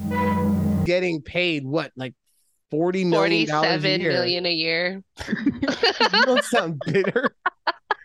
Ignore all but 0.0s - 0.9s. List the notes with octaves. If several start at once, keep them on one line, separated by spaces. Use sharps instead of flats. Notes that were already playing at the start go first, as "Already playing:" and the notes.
Already playing: F#2 D#3 G#3
B4